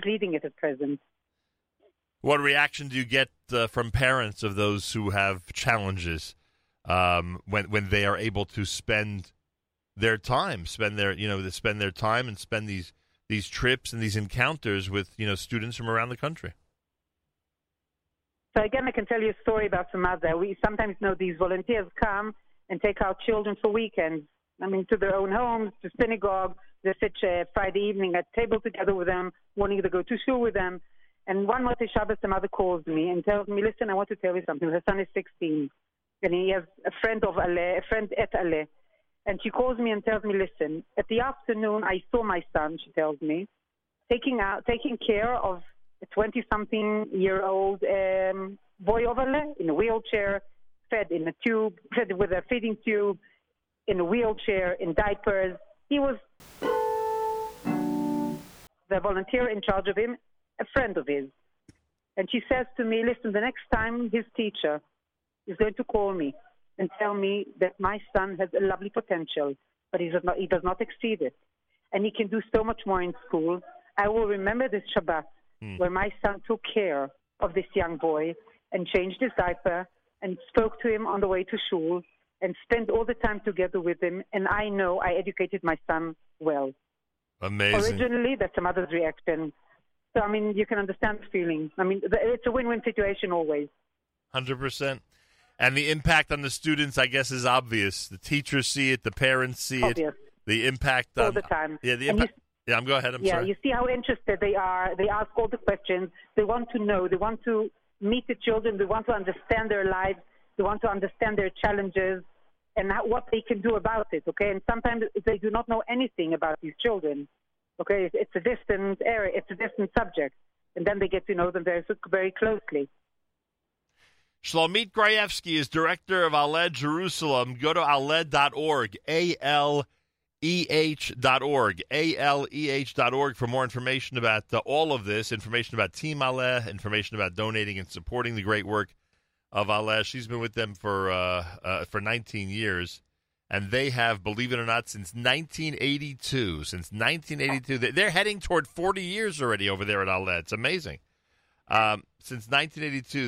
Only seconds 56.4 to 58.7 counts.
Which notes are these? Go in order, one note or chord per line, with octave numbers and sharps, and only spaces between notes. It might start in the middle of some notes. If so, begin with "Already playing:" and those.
A4 B4 C6
D#2 F#3 D4